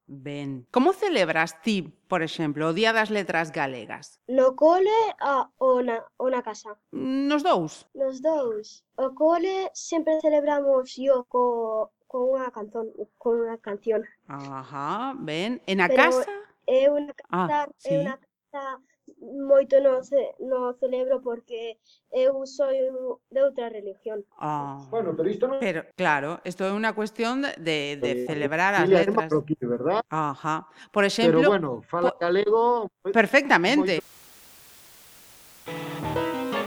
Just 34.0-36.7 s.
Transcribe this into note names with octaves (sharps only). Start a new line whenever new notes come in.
D3 E3 B4
D#2 A#2 D#5 A5
D#4 E4 B4
C4
G#3 A#3 G#4 C#5 D5 A5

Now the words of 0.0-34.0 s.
Ben. Como celebras ti, por exemplo, o Día das Letras Galegas? No cole a, ou, na, ou na casa? Nos dous? Nos dous. O cole sempre celebramos yo co, con unha canción, con unha canción. Ajá, ben. E na Pero casa? É unha ah, casa, ah, sí. é unha casa moito no, ce, no celebro porque eu sou de outra religión. Ah. Bueno, pero isto non... Pero, claro, isto é unha cuestión de, de eh, celebrar as letras. Marroquí, verdad? Ajá. Por exemplo... Pero, bueno, fala galego... Perfectamente.